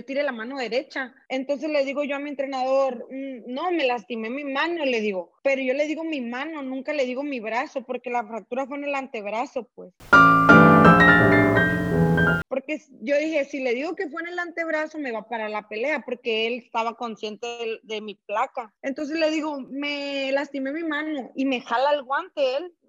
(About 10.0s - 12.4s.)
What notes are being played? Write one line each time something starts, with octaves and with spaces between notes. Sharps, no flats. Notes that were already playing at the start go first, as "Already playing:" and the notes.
A1 D6 F6
G2 E3 A3 D4 D6 F6
A#1 E6 G6
A#6
F6 A6
A2 G3 D4
A6 C7
F1 G6 A#6
E2 E3
G6
F6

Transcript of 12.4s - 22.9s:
Porque yo dije, si le digo que fue en el antebrazo, me va para la pelea, porque él estaba consciente de, de mi placa. Entonces le digo, me lastimé mi mano y me jala el guante él.